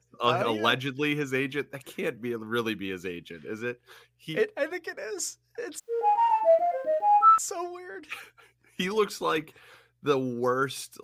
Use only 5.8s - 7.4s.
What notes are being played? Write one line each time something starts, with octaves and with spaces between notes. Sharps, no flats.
A#4
G#5
A#5
A5
E5
F5
C5
D#5
G#5
E6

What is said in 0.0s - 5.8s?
Uh, Oh, yeah. allegedly, his agent. That can't be really be his agent, is it? He It, I think it is. It's